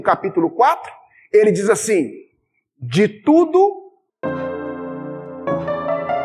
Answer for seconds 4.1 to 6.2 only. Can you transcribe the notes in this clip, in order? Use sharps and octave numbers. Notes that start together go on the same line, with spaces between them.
F2 D3 C5
E2 C#3 E3 C#5
D5
E5
F5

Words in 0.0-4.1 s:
capítulo 4? Ele diz assim: De tudo